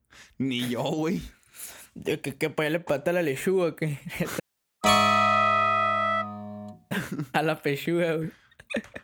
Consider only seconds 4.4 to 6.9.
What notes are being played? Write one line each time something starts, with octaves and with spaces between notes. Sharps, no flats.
G#2 D5 E5 C#6 D#6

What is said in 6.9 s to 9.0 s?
a la pechuga, güey.